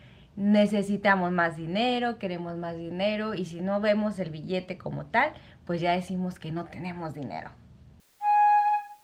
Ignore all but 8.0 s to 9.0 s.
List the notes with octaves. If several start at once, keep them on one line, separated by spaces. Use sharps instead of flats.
G#5